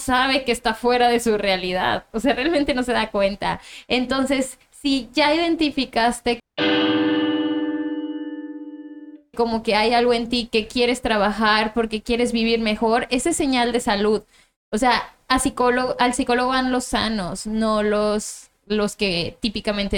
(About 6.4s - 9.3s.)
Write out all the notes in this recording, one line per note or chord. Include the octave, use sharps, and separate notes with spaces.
D4 D#4 G4 B4 D5